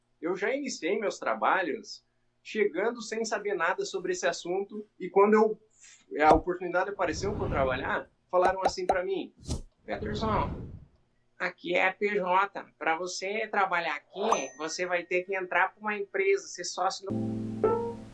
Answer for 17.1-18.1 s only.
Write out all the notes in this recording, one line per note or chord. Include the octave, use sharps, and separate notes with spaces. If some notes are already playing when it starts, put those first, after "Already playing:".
Already playing: A2 G3 C4
A4
A#4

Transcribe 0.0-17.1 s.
Eu já iniciei meus trabalhos chegando sem saber nada sobre esse assunto e quando eu a oportunidade apareceu para trabalhar, falaram assim para mim, Peterson, aqui é a PJ. Para você trabalhar aqui, você vai ter que entrar para uma empresa, ser sócio de